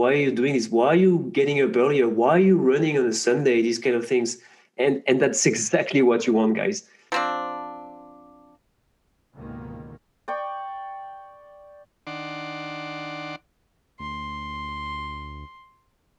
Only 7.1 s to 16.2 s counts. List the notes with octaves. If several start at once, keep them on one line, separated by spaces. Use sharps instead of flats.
F3 C4 D4
C#2 G#2 B2 D3 D#3 A#3
D5 G5 C#6
D#3 D4 F#5 C6 D6
D2 C6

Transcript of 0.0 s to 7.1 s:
Why are you doing this? Why are you getting up earlier? Why are you running on a Sunday?" These kind of things, and and that's exactly what you want, guys.